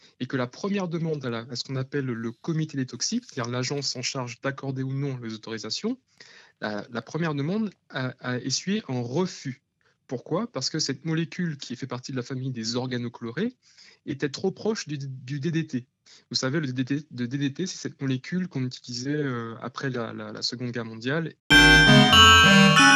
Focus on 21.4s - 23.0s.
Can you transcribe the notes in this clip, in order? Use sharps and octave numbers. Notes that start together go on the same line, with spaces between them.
G#1 D#3 D4 G6 D7 G7
C#3 G#3 B3
F2 C#6 E6 F7 F#7
D#3 G3 D5
C#4 E6 F#6 A6 D#7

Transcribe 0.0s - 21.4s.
Et que la première demande à, ce qu'on appelle le comité des toxiques, c'est-à-dire l'agence en charge d'accorder ou non les autorisations, la, première demande a, essuyé un refus. Pourquoi? Parce que cette molécule qui fait partie de la famille des organochlorés était trop proche du, DDT. Vous savez, le DDT, c'est cette molécule qu'on utilisait euh, après la, Seconde Guerre mondiale